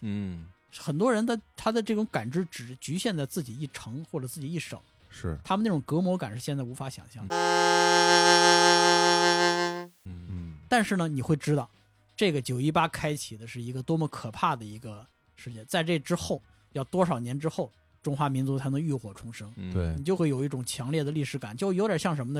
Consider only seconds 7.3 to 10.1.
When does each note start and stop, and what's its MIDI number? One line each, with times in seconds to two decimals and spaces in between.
7.31 9.81 53
7.31 9.81 68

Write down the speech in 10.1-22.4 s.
嗯嗯但是呢，你会知道，这个九一八开启的是一个多么可怕的一个事件，在这之后要多少年之后，中华民族才能浴火重生？嗯。对。你就会有一种强烈的历史感，就有点像什么呢？